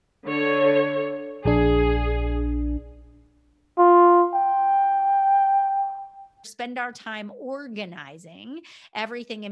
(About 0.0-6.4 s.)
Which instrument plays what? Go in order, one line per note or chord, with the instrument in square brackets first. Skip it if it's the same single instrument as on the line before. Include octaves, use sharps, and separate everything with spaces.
[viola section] D3 C#5
[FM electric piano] A#1 D4 [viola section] G#4
[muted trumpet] F4
G5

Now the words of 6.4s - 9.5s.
spend our time organizing everything and